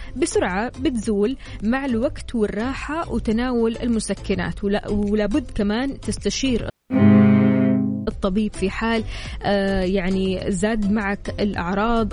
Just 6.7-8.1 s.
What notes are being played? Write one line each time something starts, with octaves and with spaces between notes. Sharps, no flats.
G#2 C3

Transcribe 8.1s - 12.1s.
الطبيب في حال آه يعني زاد معك الأعراض